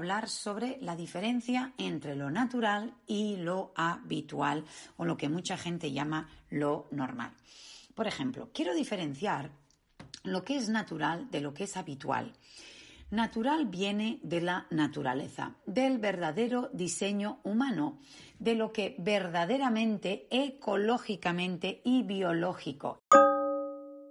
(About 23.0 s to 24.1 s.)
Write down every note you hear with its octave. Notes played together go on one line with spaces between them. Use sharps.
D4 C#5 D#6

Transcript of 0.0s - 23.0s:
hablar sobre la diferencia entre lo natural y lo habitual o lo que mucha gente llama lo normal. Por ejemplo, quiero diferenciar lo que es natural de lo que es habitual. Natural viene de la naturaleza, del verdadero diseño humano, de lo que verdaderamente, ecológicamente y biológico